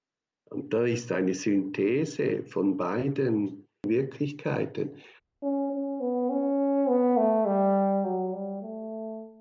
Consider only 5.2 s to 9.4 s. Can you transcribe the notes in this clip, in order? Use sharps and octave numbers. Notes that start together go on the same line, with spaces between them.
C#4
C#4
B3
C#4
B3
A3
G3
F#3
G3
A3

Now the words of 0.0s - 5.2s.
Und da ist eine Synthese von beiden Wirklichkeiten.